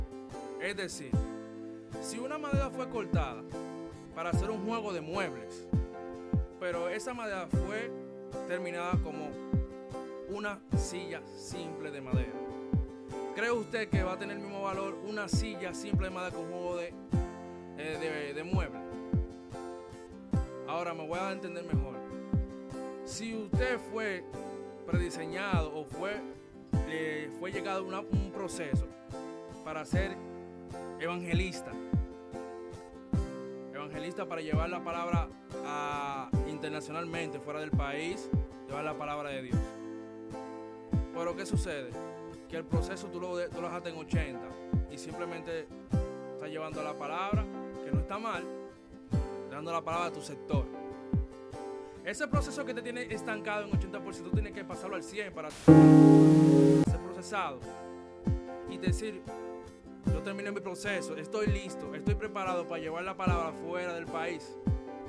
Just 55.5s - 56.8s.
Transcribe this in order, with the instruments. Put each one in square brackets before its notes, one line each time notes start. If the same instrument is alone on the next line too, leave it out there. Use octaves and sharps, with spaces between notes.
[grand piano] D#3 [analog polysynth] F3 C#4 G#4